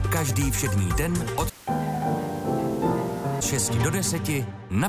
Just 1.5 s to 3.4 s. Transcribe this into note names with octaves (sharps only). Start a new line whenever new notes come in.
D#2 D#3 G#3 B3 G5
G5
F#5
G2 D3 F3 A#3 G5
C#2 C3 E3 A3 C4
C2 A#2 F3 A#3 A5
C#3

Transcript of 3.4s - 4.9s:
6 do 10 na